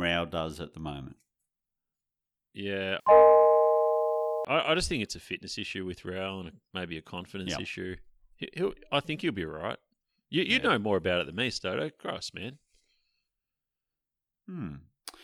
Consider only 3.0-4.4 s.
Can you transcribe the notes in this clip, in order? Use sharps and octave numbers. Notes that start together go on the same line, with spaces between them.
A#4 D#5 G#5 C6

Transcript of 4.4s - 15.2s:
I, I just think it's a fitness issue with Rowell and maybe a confidence Yeah. issue. He, he'll, I think he'll be all right. You, you Yeah. know more about it than me, Stoto. Gross, man. Hmm.